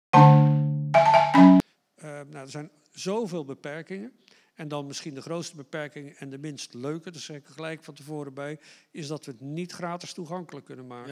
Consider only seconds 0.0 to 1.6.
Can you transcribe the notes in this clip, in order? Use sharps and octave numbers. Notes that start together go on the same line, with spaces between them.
D3 A3 D4 F#5 A5
E5 G#5
A5
E5 G#5
F#3 C#4 G#5 B5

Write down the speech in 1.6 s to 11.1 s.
Eh, nou, er zijn zoveel beperkingen. En dan misschien de grootste beperking en de minst leuke, dat zeg ik gelijk van tevoren bij, is dat we het niet gratis toegankelijk kunnen maken.